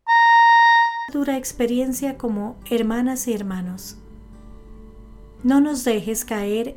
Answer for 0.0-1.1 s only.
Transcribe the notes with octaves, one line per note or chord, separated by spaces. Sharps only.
A#5